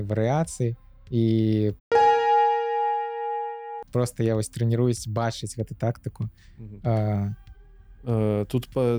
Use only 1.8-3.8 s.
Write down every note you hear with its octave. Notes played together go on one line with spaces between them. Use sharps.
A#4 G#5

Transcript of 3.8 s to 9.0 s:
просто я вось трэніруюсь бачыць гэту тактыку. Мгм. а, Э, тут па,